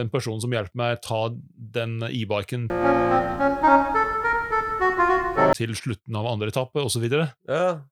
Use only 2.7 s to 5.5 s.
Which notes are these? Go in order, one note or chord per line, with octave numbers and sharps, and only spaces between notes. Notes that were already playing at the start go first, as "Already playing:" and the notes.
Already playing: A#2 F3
C#4
C4
C#4
D#4
C#4
A4
A#4
A4
F#4
F4
F#4
C3 D#3 F#3 A4